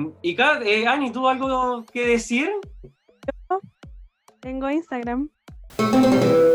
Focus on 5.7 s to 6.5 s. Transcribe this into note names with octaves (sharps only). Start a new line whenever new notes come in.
A3
C4
C4
G3
E3